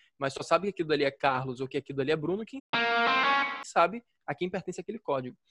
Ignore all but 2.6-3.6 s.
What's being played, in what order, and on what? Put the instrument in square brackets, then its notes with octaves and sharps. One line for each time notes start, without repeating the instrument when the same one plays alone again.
[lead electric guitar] A#3
C4
C#4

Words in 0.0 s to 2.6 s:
Mas só sabe que aquilo dali é Carlos ou que aquilo dali é Bruno quem